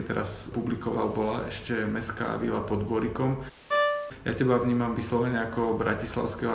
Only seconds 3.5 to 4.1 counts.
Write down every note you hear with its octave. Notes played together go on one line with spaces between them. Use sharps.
D5